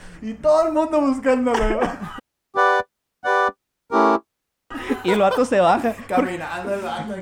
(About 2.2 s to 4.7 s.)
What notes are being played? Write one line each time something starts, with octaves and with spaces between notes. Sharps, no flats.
G4 B4 D5 F#5
G4 B4 D5 F#5
A3 C#4 E4 G4 A#4